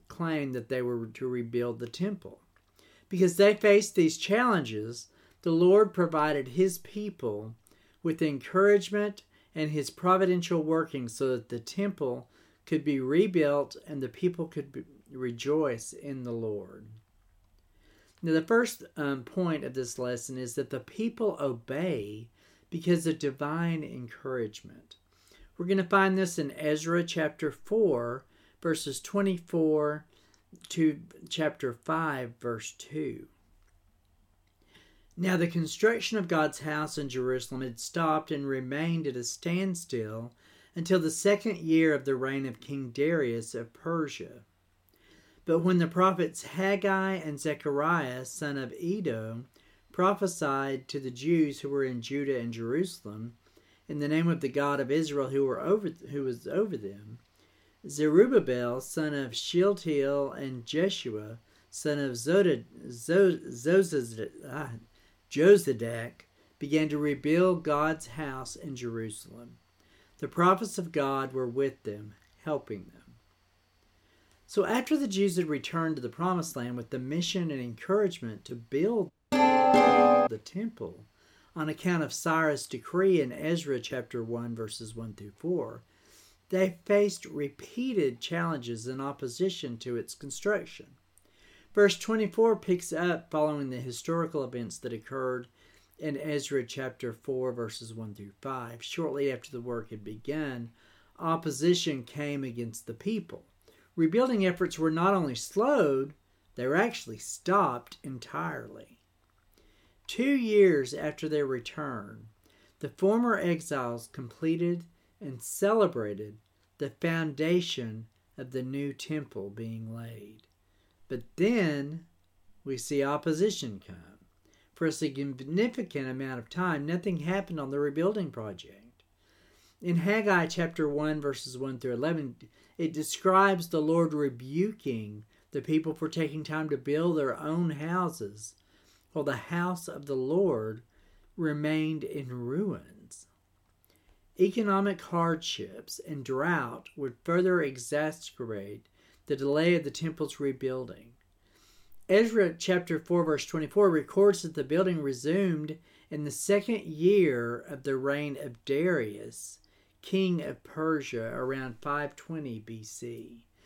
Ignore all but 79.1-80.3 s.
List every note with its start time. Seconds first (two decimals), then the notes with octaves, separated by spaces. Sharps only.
79.32 C4 D4 G#4 A4
79.74 B3 D4 G#4 C5 D5